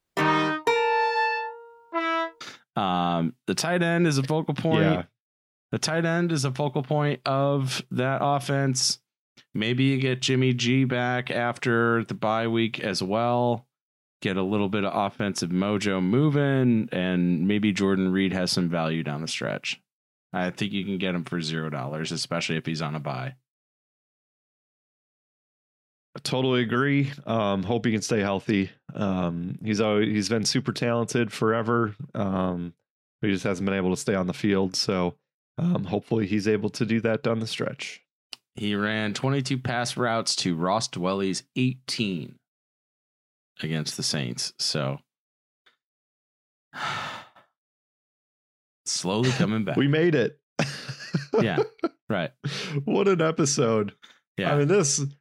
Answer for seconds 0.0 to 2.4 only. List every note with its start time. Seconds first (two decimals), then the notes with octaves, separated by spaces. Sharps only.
0.17 G#2 D#3 G3 D#4
0.67 A#4 A5
1.92 E4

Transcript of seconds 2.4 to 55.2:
Um, the tight end is a focal point. Yeah. The tight end is a focal point of that offense. Maybe you get Jimmy G back after the bye week as well. Get a little bit of offensive mojo moving, and maybe Jordan Reed has some value down the stretch. I think you can get him for zero dollars, especially if he's on a bye. I totally agree. Um, hope he can stay healthy. Um, he's always he's been super talented forever. Um, but he just hasn't been able to stay on the field. So um, hopefully he's able to do that down the stretch. He ran 22 pass routes to Ross Dwelley's 18 against the Saints. So slowly coming back. We made it. yeah, right. what an episode. Yeah. I mean this